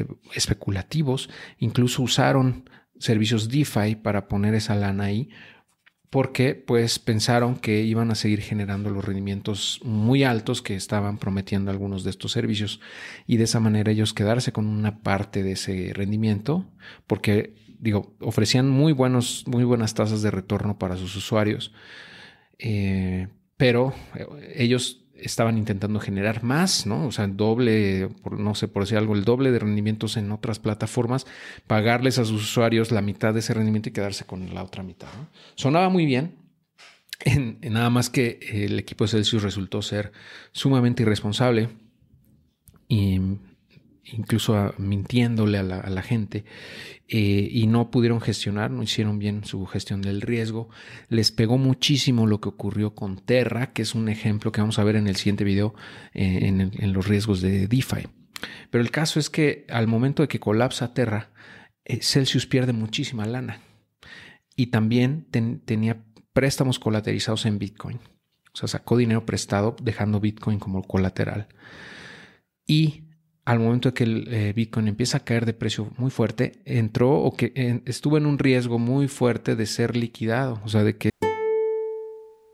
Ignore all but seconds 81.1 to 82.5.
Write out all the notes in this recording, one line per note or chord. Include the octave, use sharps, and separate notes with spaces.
A4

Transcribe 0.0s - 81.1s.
especulativos, incluso usaron servicios DeFi para poner esa lana ahí porque pues pensaron que iban a seguir generando los rendimientos muy altos que estaban prometiendo algunos de estos servicios. Y de esa manera ellos quedarse con una parte de ese rendimiento porque digo ofrecían muy buenos muy buenas tasas de retorno para sus usuarios. Eh, pero eh, ellos estaban intentando generar más, ¿no? O sea, doble, no sé por decir algo, el doble de rendimientos en otras plataformas, pagarles a sus usuarios la mitad de ese rendimiento y quedarse con la otra mitad. Sonaba muy bien, en, nada más que el equipo de Celsius resultó ser sumamente irresponsable y incluso mintiéndole a la, gente, eh, y no pudieron gestionar, no hicieron bien su gestión del riesgo. Les pegó muchísimo lo que ocurrió con Terra, que es un ejemplo que vamos a ver en el siguiente video eh, en, los riesgos de DeFi. Pero el caso es que al momento de que colapsa Terra, eh, Celsius pierde muchísima lana y también tenía préstamos colateralizados en Bitcoin. O sea, sacó dinero prestado dejando Bitcoin como colateral. Y al momento de que el eh, Bitcoin empieza a caer de precio muy fuerte, entró o que estuvo en un riesgo muy fuerte de ser liquidado, o sea, de que